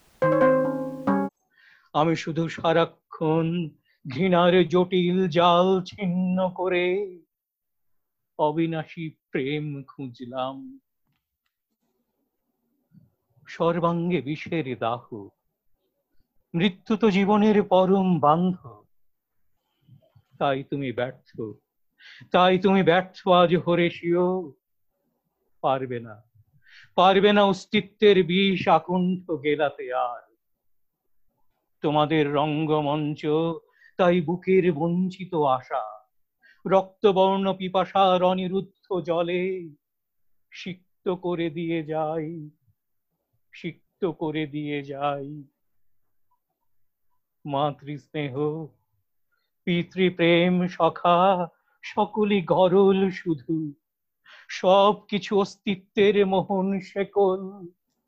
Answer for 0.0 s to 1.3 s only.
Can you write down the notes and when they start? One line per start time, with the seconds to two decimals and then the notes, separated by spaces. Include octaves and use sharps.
0.22 D#3 C5
0.32 C#5
0.41 C4 C5
0.65 C#4
1.07 G3 C#4 C#5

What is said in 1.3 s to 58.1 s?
আমি শুধু সারাক্ষণ ঘৃণার জটিল জাল ছিন্ন করে অবিনাশী প্রেম খুঁজলাম। সর্বাঙ্গে বিষের দাহ, মৃত্যু তো জীবনের পরম বান্ধব তাই তুমি ব্যর্থ, তাই তুমি ব্যর্থ আজ হরেশীয় পারবে না পারবে না অস্তিত্বের বিষ আকণ্ঠ গেলাতে আর। তোমাদের রঙ্গমঞ্চ তাই বুকের বঞ্চিত আশা, রক্তবর্ণ পিপাসার অনিরুদ্ধ জলে সিক্ত করে দিয়ে যাই, সিক্ত করে দিয়ে যাই। মাতৃস্নেহ, পিতৃপ্রেম সখা, সকলই গরল শুধু। সব কিছু অস্তিত্বের মোহন শেকল,